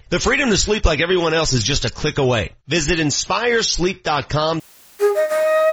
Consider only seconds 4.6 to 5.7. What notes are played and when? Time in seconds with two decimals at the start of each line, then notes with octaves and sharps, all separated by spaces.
5.00 G#4
5.15 D#5
5.29 D#5